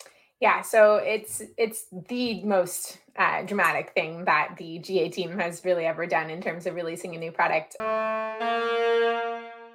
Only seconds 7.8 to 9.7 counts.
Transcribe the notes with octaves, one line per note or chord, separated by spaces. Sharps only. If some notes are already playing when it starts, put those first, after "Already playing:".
Already playing: A3
A#3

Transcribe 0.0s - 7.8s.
Yeah, so it's it's the most uh, dramatic thing that the GA team has really ever done in terms of releasing a new product.